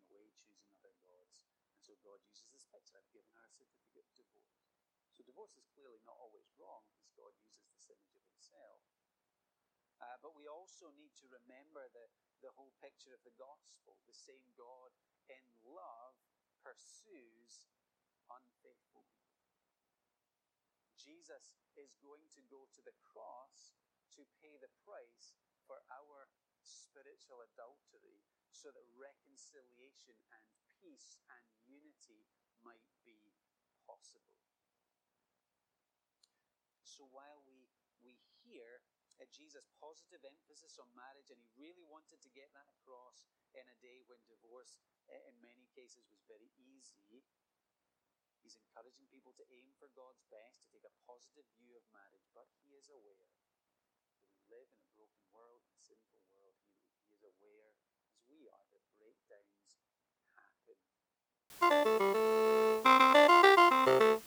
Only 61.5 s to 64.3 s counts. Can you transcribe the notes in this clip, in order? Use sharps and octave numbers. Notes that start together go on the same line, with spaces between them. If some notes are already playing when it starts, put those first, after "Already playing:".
F4
D4
A3
G3
A3
C4
C4
D4
F4
G4
F4
C4
C3
A3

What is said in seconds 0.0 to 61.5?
away, choosing other gods. And so God uses this picture. I've given her a certificate of divorce. So divorce is clearly not always wrong because God uses this image of himself. Uh, but we also need to remember the, the whole picture of the gospel. The same God in love pursues unfaithful people. Jesus is going to go to the cross to pay the price for our spiritual adultery so that reconciliation and peace and unity might be possible. So while we, we hear Jesus' positive emphasis on marriage, and he really wanted to get that across in a day when divorce, in many cases, was very easy, he's encouraging people to aim for God's best, to take a positive view of marriage, but he is aware that we live in a broken world, a sinful world. He, he is aware, as we are, that breakdowns happen.